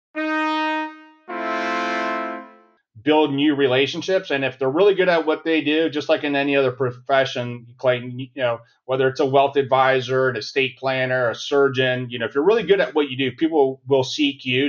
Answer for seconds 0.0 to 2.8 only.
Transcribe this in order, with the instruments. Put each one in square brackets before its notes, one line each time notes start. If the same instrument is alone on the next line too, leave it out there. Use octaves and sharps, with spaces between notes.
[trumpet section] D#4
A3 C4 E4 F4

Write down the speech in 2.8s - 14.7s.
build new relationships, and if they're really good at what they do, just like in any other profession, Clayton, you know whether it's a wealth advisor, an estate planner, a surgeon, you know if you're really good at what you do, people will seek you